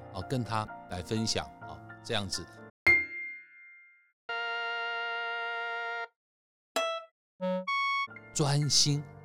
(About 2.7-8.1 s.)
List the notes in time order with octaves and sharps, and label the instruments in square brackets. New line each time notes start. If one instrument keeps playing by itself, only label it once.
[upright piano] C7
[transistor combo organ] A#4 F5
[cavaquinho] E5
[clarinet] F#3
C#6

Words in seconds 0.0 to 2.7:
啊跟他来分享啊，这样子